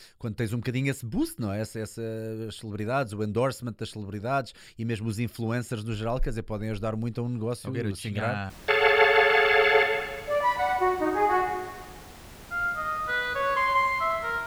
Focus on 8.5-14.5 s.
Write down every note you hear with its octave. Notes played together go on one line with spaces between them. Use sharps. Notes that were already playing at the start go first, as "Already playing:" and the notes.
G#4 A4 C#5 F5 F#5 A5
D5
B5
F#5
F#4
D#4
G#4
F#4
F5
D#5
B4
C#5
C6
C6
E5
A#4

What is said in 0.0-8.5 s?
Quando tens um bocadinho esse boost, não é? Essa, essa, as celebridades, o endorsement das celebridades e mesmo os influencers no geral, quer dizer, podem ajudar muito a um negócio Salgueiro,